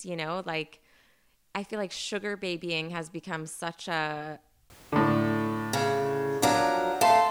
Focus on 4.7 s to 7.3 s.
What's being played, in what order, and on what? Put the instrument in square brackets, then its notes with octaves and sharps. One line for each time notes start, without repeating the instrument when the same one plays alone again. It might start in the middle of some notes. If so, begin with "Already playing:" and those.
[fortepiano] A2 D3
[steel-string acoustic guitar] C#3
[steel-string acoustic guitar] F3 F#3 A#4 [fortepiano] D4
[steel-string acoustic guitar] A3 [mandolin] F5 A5 C6